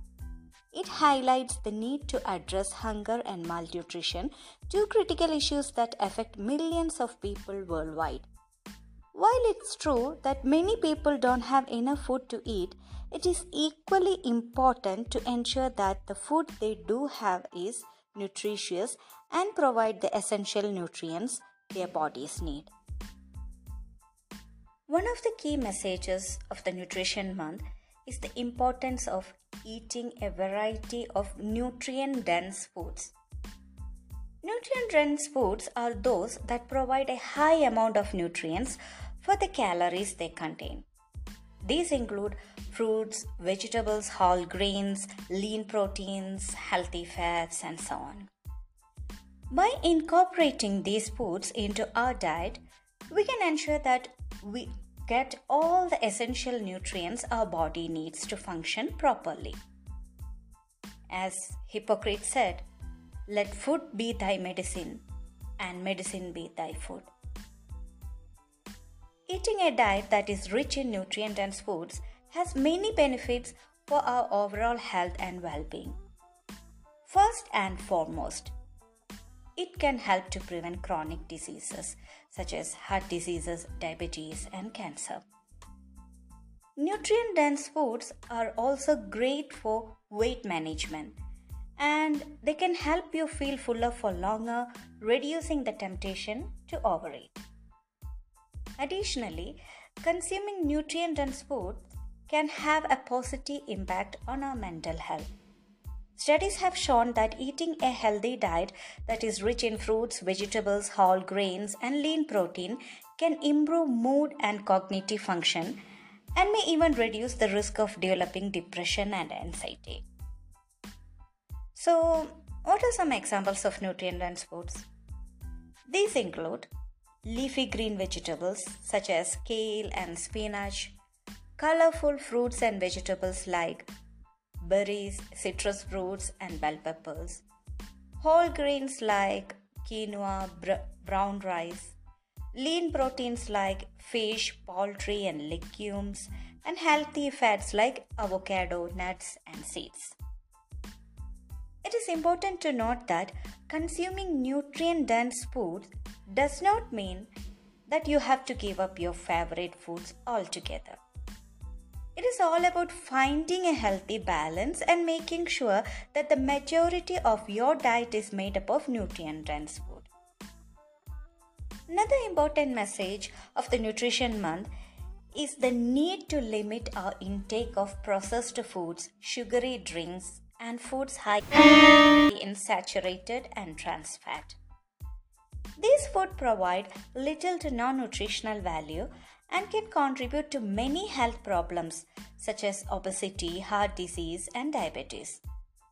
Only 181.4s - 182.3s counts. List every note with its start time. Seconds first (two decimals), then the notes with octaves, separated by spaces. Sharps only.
181.52 D4 D#4